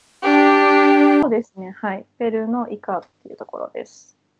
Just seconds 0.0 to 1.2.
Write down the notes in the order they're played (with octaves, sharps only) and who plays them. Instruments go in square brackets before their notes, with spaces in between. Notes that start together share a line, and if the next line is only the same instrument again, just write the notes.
[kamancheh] D4 G4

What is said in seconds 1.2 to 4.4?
そうですねはいペルーのイカっていうところです。